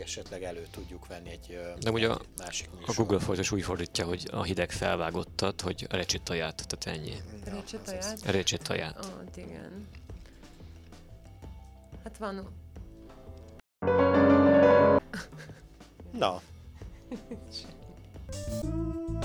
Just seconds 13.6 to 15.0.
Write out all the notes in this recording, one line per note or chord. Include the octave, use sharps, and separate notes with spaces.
F#1
B4
C#4 C#5
F#2 C#3 G#3 D4 D5
D4 D5
F#1 D5
C#5
B4
C#4 C#5
C#3 G#3